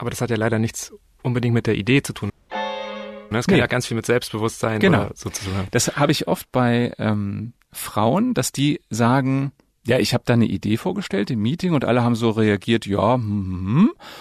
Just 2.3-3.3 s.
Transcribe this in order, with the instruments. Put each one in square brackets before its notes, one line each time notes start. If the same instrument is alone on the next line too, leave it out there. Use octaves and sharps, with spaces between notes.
[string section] G#3 C#5 [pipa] A4 F#5 A5 [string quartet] C5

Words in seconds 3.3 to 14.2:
Ne? Das kann nee. ja ganz viel mit Selbstbewusstsein genau. so zu tun haben. Das habe ich oft bei ähm, Frauen, dass die sagen, ja, ich habe da eine Idee vorgestellt im Meeting und alle haben so reagiert, ja, hm, hm, hm.